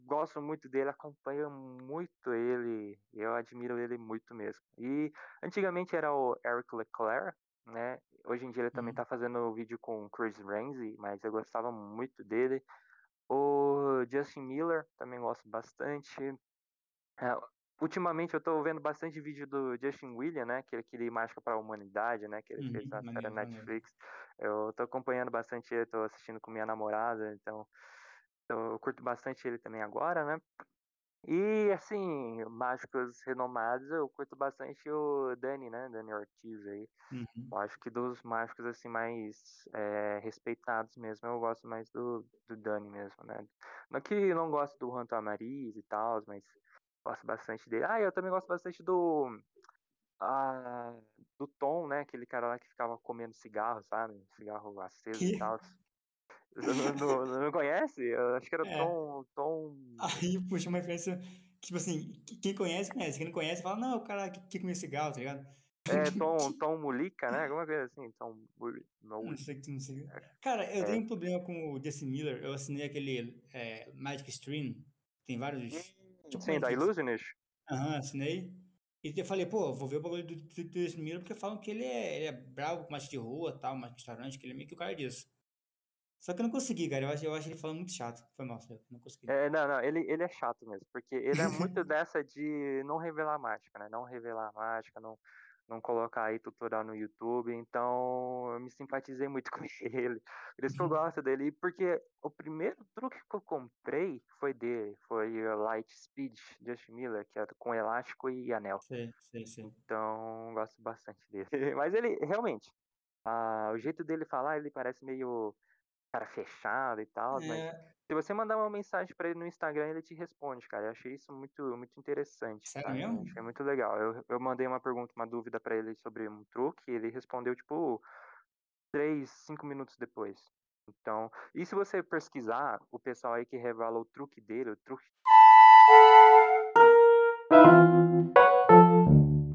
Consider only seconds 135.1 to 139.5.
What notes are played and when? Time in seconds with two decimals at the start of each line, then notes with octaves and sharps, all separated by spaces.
135.27 A5 B5
135.88 A4 F5 F#5
136.76 A#4
137.51 D#4 E4 B4 E5 F5 B5
137.65 E3 C4 F4
138.36 B4 C#5 F#5
138.69 F3 A4
139.06 D2